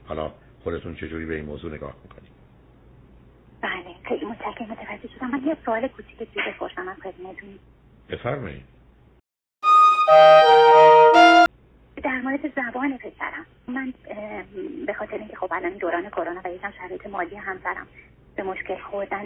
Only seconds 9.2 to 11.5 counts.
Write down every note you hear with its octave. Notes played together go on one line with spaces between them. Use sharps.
D#6
D#5 G5
A#4
D#5
E4 F5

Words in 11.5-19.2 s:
در مورد زبان پسرم. من به خاطر اینکه خب الان دوران کرونا و یکم شرایط مالی همسرم به مشکل خوردن